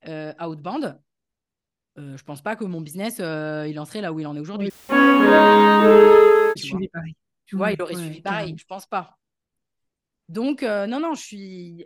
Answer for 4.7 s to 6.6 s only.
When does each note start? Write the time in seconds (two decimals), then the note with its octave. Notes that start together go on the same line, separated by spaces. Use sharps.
4.91 B3 C#4
5.22 G#3 D#4
5.83 G#4 A4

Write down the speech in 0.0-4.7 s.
outbound, je pense pas que mon business, il en serait là où il en est aujourd'hui.